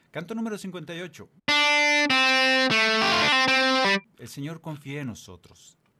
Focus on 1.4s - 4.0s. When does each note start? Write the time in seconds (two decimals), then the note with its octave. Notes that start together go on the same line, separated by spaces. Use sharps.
1.49 D4
2.10 C4
2.71 A3
3.02 G4
3.12 F4
3.22 D4
3.32 C4
3.48 C4
3.85 G3